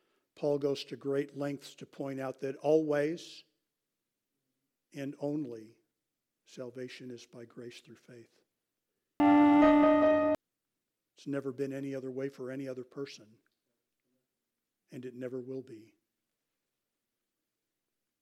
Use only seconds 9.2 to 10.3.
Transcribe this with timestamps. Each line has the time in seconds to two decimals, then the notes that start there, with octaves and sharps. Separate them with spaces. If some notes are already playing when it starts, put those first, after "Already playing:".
Already playing: D4 F5 G5
9.62 D#5
9.82 D#5
10.02 D#5